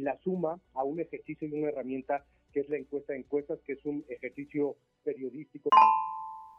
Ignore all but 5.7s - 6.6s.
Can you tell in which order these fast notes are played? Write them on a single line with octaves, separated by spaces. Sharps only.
C6 A5 B5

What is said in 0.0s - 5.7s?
la suma a un ejercicio y una herramienta que es la encuesta de encuestas, que es un ejercicio periodístico,